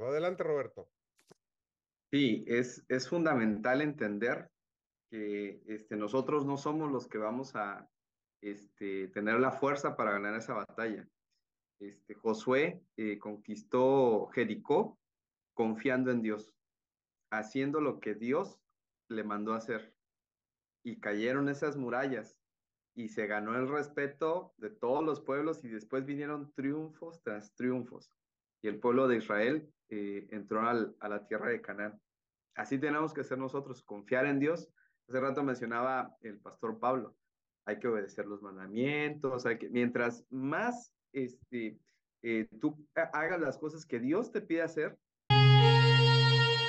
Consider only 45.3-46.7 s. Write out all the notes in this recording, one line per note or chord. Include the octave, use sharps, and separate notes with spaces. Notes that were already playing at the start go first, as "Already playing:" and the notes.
Already playing: C3 G#4
A#4